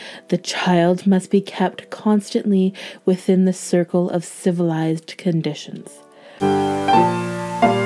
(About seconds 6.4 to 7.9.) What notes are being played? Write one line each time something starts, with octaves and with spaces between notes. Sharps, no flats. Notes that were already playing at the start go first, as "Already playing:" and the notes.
Already playing: G2 D3 G3 G5
G5
A#2 F3 A5
A#2 G3 F5